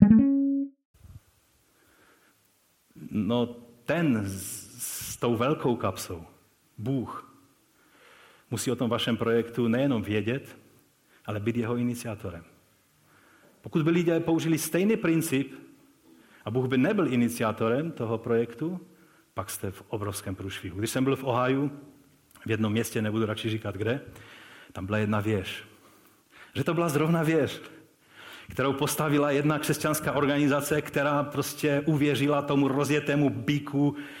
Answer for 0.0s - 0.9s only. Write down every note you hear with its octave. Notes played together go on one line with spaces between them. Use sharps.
G#3
A3
C#4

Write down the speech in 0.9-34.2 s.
No ten s, s tou velkou kapsou, Bůh, musí o tom vašem projektu nejenom vědět, ale být jeho iniciátorem. Pokud by lidé použili stejný princip a Bůh by nebyl iniciátorem toho projektu, pak jste v obrovském průšvihu. Když jsem byl v Ohaju, v jednom městě, nebudu radši říkat kde, tam byla jedna věž. Že to byla zrovna věž, kterou postavila jedna křesťanská organizace, která prostě uvěřila tomu rozjetému bíku,